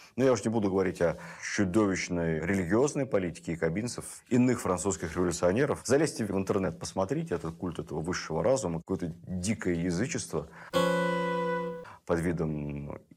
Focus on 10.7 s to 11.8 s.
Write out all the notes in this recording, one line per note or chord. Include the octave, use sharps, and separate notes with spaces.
F3 C#4 B4